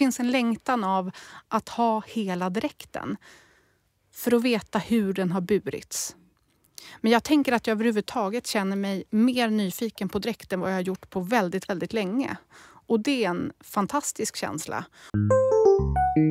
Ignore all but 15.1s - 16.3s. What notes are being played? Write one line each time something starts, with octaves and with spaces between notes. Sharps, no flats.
G#2
C5
A4
G4
C#2
F#5
D#3